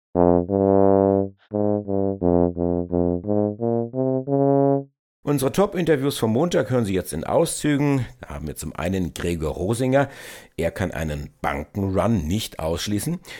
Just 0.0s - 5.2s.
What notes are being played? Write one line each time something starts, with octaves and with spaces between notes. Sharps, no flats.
F2
G2
G#2
G2
F2
F2
F2
G#2
A#2
C3
C#3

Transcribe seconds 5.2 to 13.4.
Unsere Top-Interviews vom Montag hören Sie jetzt in Auszügen. Da haben wir zum einen Gregor Rosinger. Er kann einen Bankenrun nicht ausschließen.